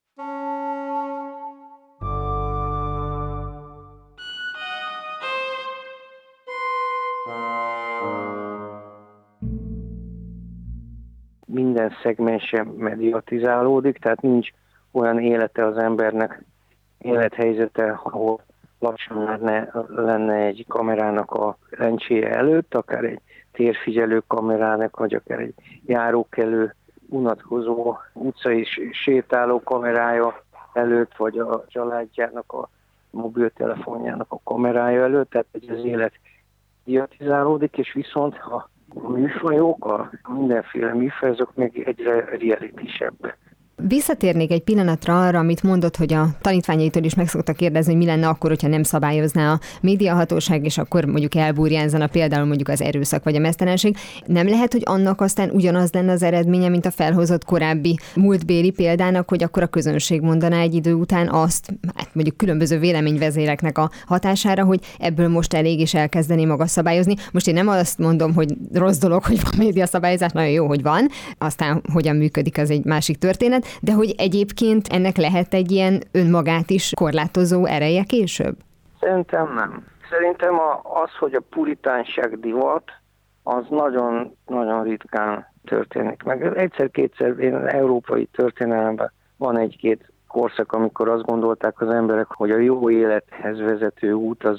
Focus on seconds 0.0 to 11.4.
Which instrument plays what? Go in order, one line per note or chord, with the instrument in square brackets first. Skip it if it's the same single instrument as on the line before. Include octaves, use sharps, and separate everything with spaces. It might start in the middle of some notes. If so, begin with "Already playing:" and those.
[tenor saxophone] C#4 [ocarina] A5
[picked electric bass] G1 [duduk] D3 [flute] D6
[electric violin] F#6
D#5 F#5
D#6
C5
[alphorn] B4 [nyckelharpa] C6
[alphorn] A#2 [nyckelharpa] C6
[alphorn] G#2
[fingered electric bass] A#1 A#2 A3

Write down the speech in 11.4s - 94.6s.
minden szegmense mediatizálódik, tehát nincs olyan élete az embernek, élethelyzete, ahol lassan lenne, lenne egy kamerának a lencséje előtt, akár egy térfigyelő kamerának, vagy akár egy járókelő unatkozó utcai sétáló kamerája előtt, vagy a családjának a mobiltelefonjának a kamerája előtt, tehát hogy az élet diatizálódik, és viszont a műfajok, a mindenféle műfajok még egyre realitysebbek. Visszatérnék egy pillanatra arra, amit mondott, hogy a tanítványaitól is meg szoktak kérdezni, hogy mi lenne akkor, hogyha nem szabályozná a médiahatóság, és akkor mondjuk elbúrjánzana például mondjuk az erőszak vagy a mesztelenség. Nem lehet, hogy annak aztán ugyanaz lenne az eredménye, mint a felhozott korábbi múltbéli példának, hogy akkor a közönség mondaná egy idő után azt, hát mondjuk különböző véleményvezéreknek a hatására, hogy ebből most elég is elkezdeni maga szabályozni. Most én nem azt mondom, hogy rossz dolog, hogy van média szabályozás, nagyon jó, hogy van, aztán hogyan működik, az egy másik történet, de hogy egyébként ennek lehet egy ilyen önmagát is korlátozó ereje később? Szerintem nem. Szerintem az, hogy a puritánság divat, az nagyon-nagyon ritkán történik meg. Egyszer-kétszer én európai történelemben van egy-két korszak, amikor azt gondolták az emberek, hogy a jó élethez vezető út az